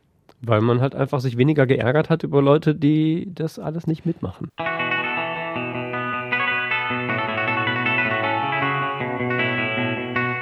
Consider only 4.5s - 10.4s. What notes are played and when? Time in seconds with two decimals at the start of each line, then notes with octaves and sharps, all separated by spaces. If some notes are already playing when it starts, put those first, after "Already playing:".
4.60 E3
4.66 F#4
4.79 B2 F#4
4.91 F#4
4.98 B2
5.04 A4
5.17 E3
5.36 E3
5.56 B2
5.75 B2
5.93 B3
6.13 B2
6.32 B3 B4
6.40 C#5
6.47 B2 B4
6.71 B3 A4
6.90 B2
7.09 A2 F#4
7.18 A4
7.28 A2 E4
7.37 F#4
7.47 B2 A4
7.57 F#4
7.66 B2 B4
7.76 F#4
7.85 A2 A4
7.98 B4
8.05 A2
8.11 F#4
8.23 C#4 A4
8.43 C#3
8.52 E4
8.62 C#3 F#4
8.82 C#3
9.00 B2
9.20 B2
9.30 F#4
9.39 A2 E4
9.58 A2
9.77 B2
9.97 B2
10.16 B2 F#4